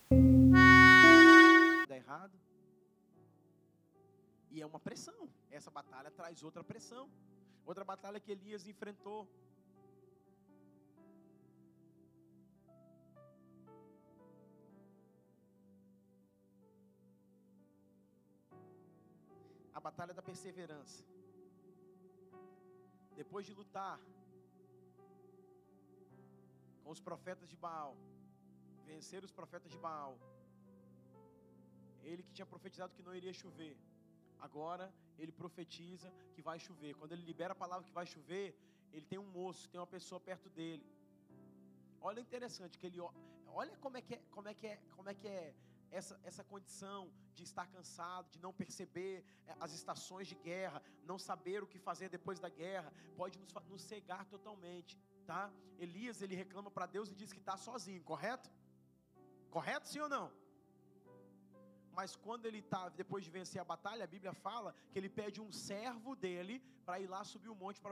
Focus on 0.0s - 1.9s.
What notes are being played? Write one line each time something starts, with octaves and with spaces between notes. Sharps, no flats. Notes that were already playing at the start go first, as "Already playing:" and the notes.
E2 B2 C4
F#4
E4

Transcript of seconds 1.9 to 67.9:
dar errado. E é uma pressão. Essa batalha traz outra pressão. Outra batalha que Elias enfrentou a batalha da perseverança. Depois de lutar com os profetas de Baal, vencer os profetas de Baal, ele que tinha profetizado que não iria chover, agora ele profetiza que vai chover. Quando ele libera a palavra que vai chover, ele tem um moço, tem uma pessoa perto dele. Olha interessante que ele olha como é que é, como é que é, como é que é essa, essa condição de estar cansado, de não perceber eh, as estações de guerra, não saber o que fazer depois da guerra, pode nos, nos cegar totalmente, tá? Elias, ele reclama para Deus e diz que está sozinho, correto? Correto sim ou não? Mas quando ele está, depois de vencer a batalha, a Bíblia fala que ele pede um servo dele para ir lá subir o monte para